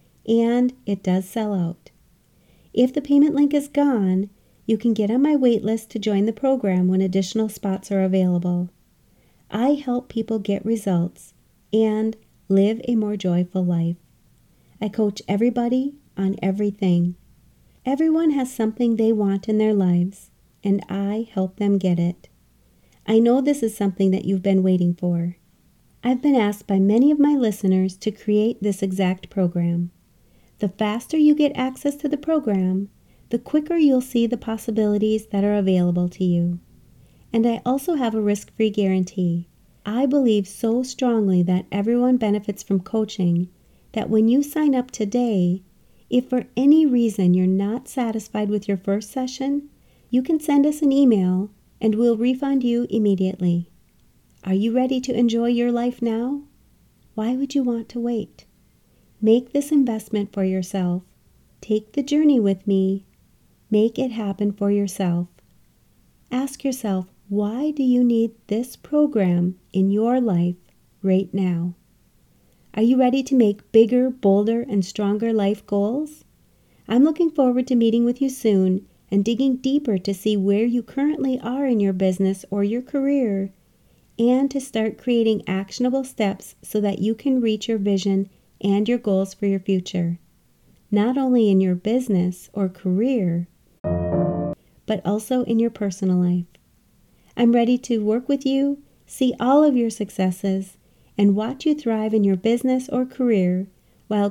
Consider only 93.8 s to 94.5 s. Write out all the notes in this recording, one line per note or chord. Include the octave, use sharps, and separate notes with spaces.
F2 D#5
D3 F3 A3 D5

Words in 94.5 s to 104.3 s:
but also in your personal life. I'm ready to work with you, see all of your successes, and watch you thrive in your business or career while